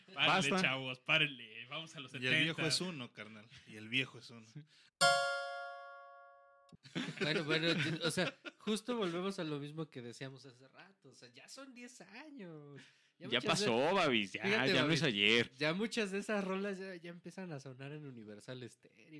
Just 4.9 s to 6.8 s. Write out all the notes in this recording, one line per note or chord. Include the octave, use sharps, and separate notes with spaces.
C#5 F5 C6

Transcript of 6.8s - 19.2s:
Bueno, bueno, o sea, justo volvemos a lo mismo que decíamos hace rato. O sea, ya son 10 años. Ya pasó, de- Babis. Ya, Fíjate, ya no es ayer. ya muchas de esas rolas ya, ya empiezan a sonar en Universal Stereo.